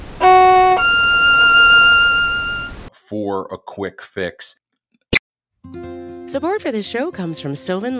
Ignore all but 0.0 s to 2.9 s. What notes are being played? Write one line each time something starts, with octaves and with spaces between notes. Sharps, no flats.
F#4
F6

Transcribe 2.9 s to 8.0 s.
for a quick fix. Support for this show comes from Sylvan